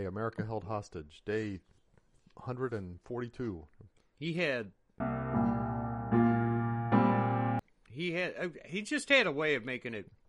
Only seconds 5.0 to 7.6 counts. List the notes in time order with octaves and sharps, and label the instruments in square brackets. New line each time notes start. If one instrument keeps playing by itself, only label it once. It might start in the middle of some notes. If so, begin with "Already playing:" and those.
Already playing: [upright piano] C2 C3 A#3
C2 A#2 G3 A#3
A#2 A#3 F4
A#2 G3 C4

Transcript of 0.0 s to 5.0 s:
America held hostage. Day 142. he had